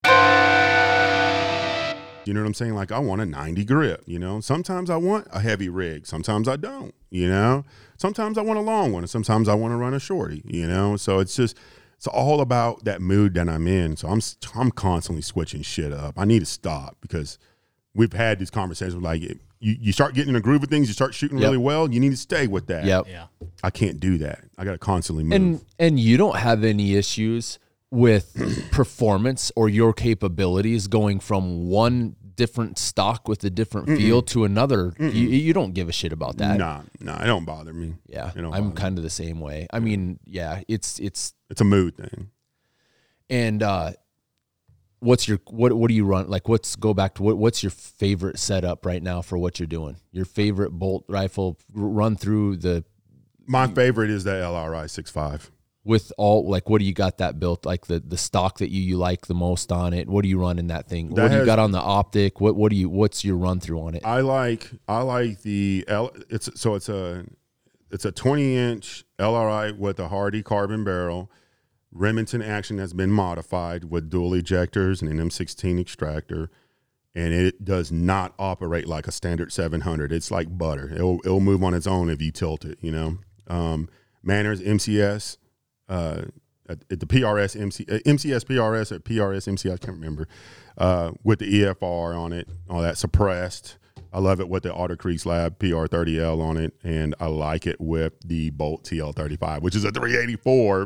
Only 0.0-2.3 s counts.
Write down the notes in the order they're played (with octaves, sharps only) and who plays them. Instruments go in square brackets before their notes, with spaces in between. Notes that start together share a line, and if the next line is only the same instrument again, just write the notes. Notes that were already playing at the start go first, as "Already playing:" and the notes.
[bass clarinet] G2 [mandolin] D4 C5 [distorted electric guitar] E4 D5 [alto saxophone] F#5